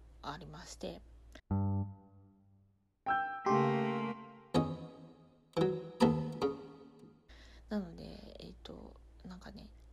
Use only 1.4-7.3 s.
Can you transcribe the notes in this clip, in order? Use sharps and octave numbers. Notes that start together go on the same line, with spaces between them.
G2
G5 E6 G6
C#3 A3 A#3 G4 C6
E2 C#4 D#5
E3 F#3
D#2 A3 B3 A4 A#5 D#6
C#3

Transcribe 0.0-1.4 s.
ありまして